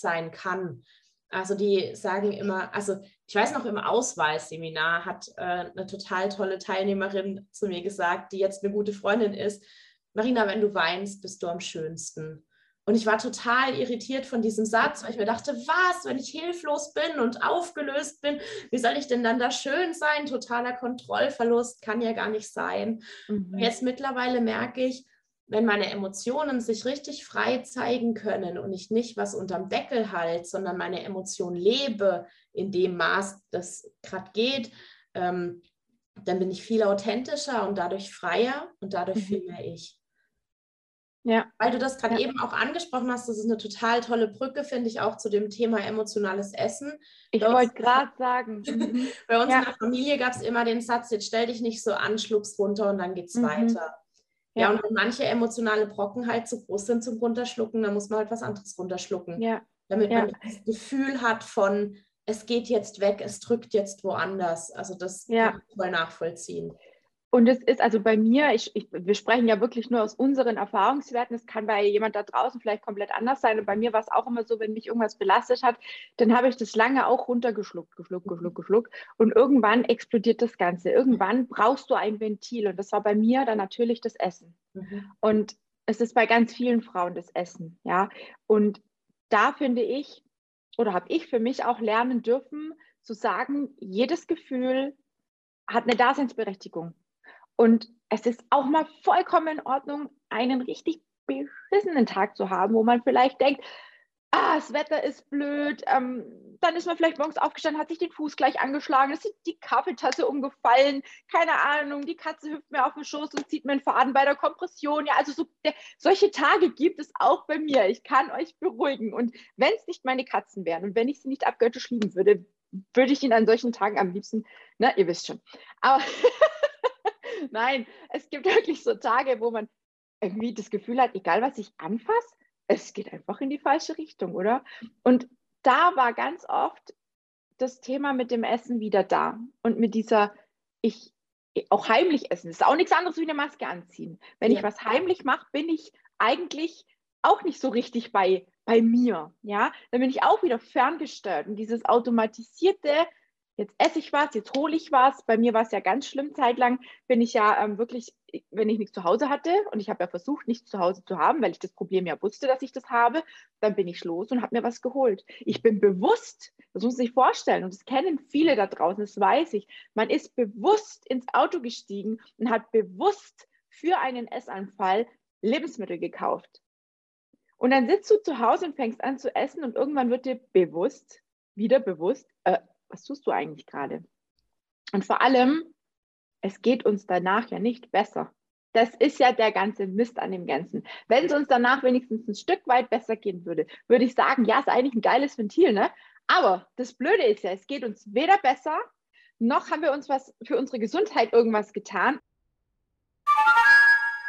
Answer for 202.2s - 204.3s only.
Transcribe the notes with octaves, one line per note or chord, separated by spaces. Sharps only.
D6
A5
F6
A#5
G#6